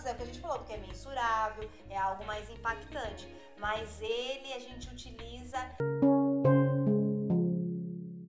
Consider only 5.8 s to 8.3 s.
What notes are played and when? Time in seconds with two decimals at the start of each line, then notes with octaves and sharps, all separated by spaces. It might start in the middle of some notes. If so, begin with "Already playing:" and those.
Already playing: C#3 A#4
6.02 C#4
6.44 C#3 C5
6.87 G#3
7.30 F3